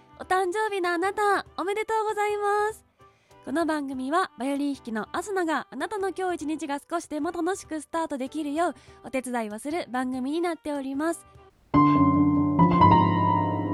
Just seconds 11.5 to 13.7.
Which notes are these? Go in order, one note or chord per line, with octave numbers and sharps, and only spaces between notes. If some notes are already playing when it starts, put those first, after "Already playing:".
D3 C6
F#2
D3
D3
F3 B5
C6
G#2 B5
A#5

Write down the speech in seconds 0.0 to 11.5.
お誕生日のあなたおめでとうございます。この番組はバイオリン弾きのアスナがあなたの今日一日が少しでも楽しくスタートできるようお手伝いをする番組になっております。